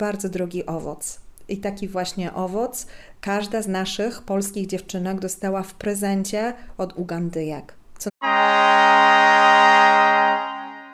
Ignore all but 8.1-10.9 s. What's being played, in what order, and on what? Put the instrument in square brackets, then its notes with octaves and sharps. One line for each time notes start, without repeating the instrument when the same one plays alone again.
[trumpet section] G#3 C#4 G5 A#5 C6 D#6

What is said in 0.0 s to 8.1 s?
bardzo drogi owoc. I taki właśnie owoc każda z naszych polskich dziewczynek dostała w prezencie od Ugandyjek, co